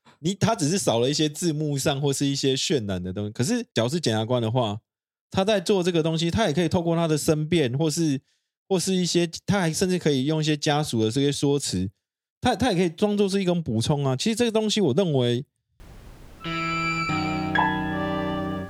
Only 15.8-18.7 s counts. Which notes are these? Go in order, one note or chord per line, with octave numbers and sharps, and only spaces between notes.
E3 E6 D7
F#2 D#3
A5 B5 G#6
G4 D5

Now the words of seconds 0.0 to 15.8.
你他只是少了一些字幕上或是一些渲染的东西。可是，假如是检察官的话。他在做这个东西，他也可以透过他的申辩，或是或是一些，他还甚至可以用一些家属的这些说辞，他他也可以装作是一种补充啊。其实这个东西，我认为